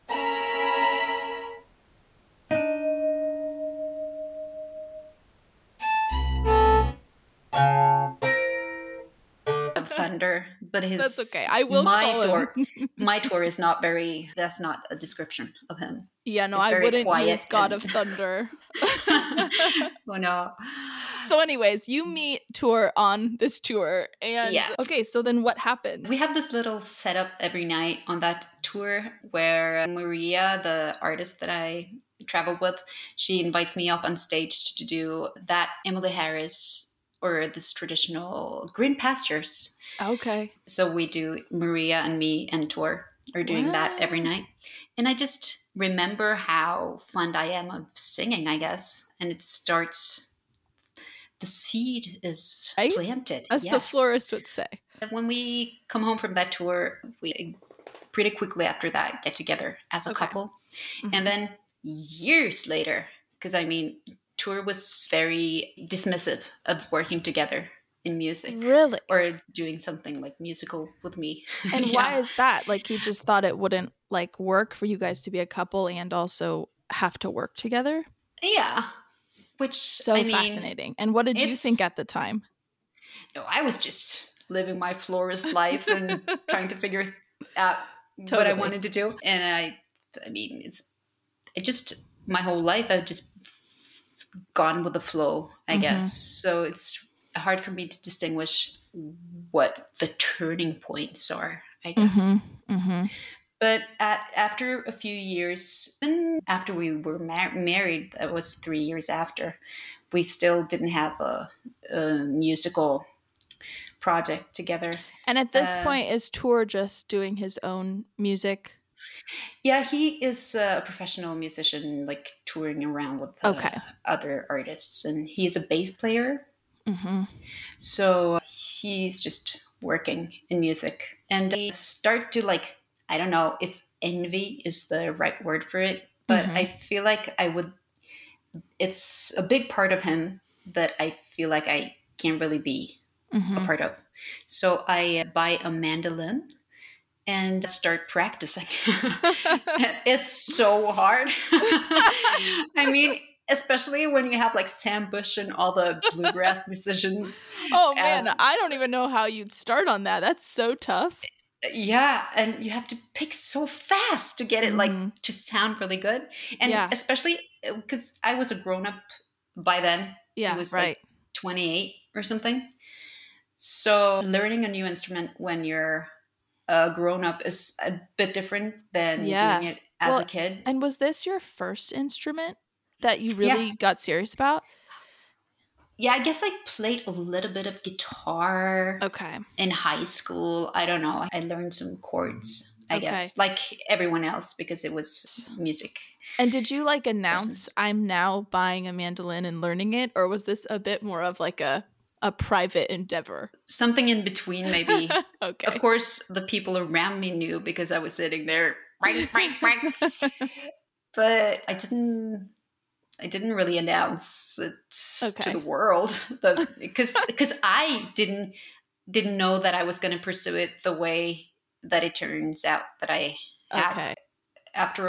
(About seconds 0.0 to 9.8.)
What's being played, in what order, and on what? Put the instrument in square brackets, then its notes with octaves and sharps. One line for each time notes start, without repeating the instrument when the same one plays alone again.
[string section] C#4 A#4 E5 B5
[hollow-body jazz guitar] D4 D#4 [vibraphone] D#5
[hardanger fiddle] A5
[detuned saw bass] C2 [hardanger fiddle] B5
[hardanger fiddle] B3 C#4 [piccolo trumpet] A4
[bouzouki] C#3 F4 C#5 A5
E4 A#4 C5
D3 A3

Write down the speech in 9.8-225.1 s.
of thunder. But his that's okay. I will my Thor. my Thor is not very. That's not a description of him. Yeah, no, I wouldn't use God and- of Thunder. oh no. so, anyways, you meet Tor on this tour, and Yeah. okay, so then what happened? We have this little setup every night on that tour where uh, Maria, the artist that I traveled with, she invites me up on stage to do that Emmylou Harris or this traditional green pastures. Okay, So we do Maria and me and Tor are doing that every night. And I just remember how fond I am of singing, I guess. And it starts the seed is Right? planted. as the florist would say. When we come home from that Tor, we pretty quickly after that get together as a Okay. couple. Mhm. And then years later, because I mean, tour was very dismissive of working together in music Really? or doing something like musical with me. And Yeah. why is that? Like he just thought it wouldn't like work for you guys to be a couple and also have to work together? Yeah. Which So I mean, fascinating. And what did you think at the time? No, I was just living my florist life and trying to figure out what I wanted to do. And I, I mean, it's it just my whole life. I've just gone with the flow, I Mhm. guess. So it's hard for me to distinguish what the turning points are. I guess. Mm-hmm. Mm-hmm. But at, after a few years, and after we were mar- married, that was three years after, we still didn't have a, a musical project together. And at this Uh, point, is Tor just doing his own music? Yeah, he is a professional musician, like touring around with uh, Okay. other artists, and he's a bass player. Mm-hmm. So he's just working in music. And I start to like, I don't know if envy is the right word for it, but Mhm. I feel like I would, it's a big part of him that I feel like I can't really be a Mm-hmm. part of. So I buy a mandolin and start practicing. it's so hard. I mean, especially when you have like Sam Bush and all the bluegrass musicians. oh man, I don't even know how you'd start on that. That's so tough. Yeah, and you have to pick so fast to get it like Mhm. to sound really good. And Yeah. especially because I was a grown up by then. Yeah, it was right. like 28 or something. So learning a new instrument when you're a grown up is a bit different than Yeah. doing it as Well, a kid. and was this your first instrument that you really Yes. got serious about? Yeah, I guess I played a little bit of guitar Okay. in high school. I don't know. I learned some chords, I Okay. guess, like everyone else because it was music. And did you like announce. I'm now buying a mandolin and learning it or was this a bit more of like a a private endeavor? Something in between, maybe. Okay. of course, the people around me knew because I was sitting there, right, right, right. but I didn't. I didn't really announce it Okay. to the world, but because because I didn't didn't know that I was going to pursue it the way that it turns out that I have. Okay. After